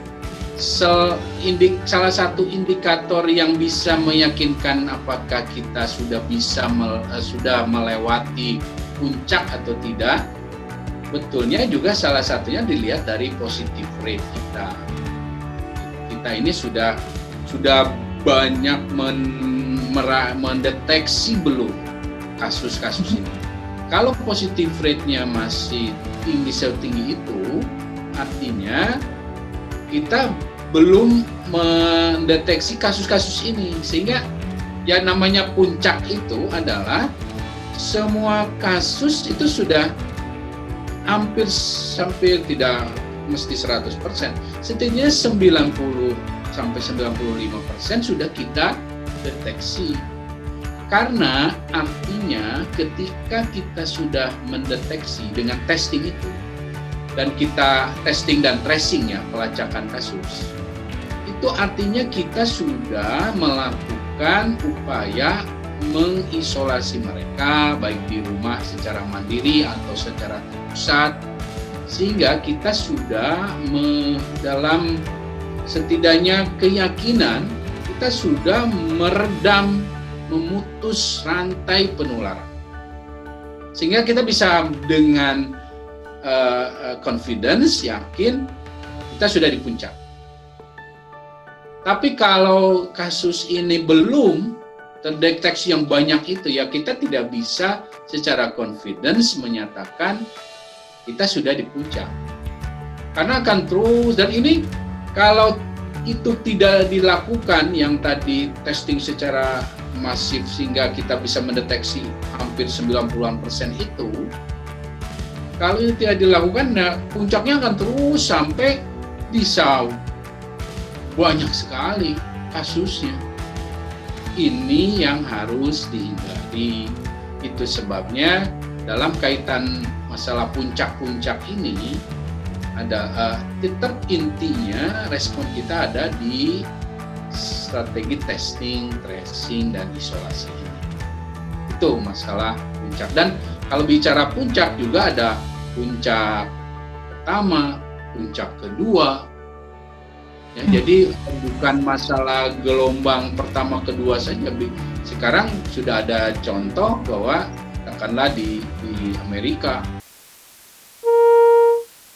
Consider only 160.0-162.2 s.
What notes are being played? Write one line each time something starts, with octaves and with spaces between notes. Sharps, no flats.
A#4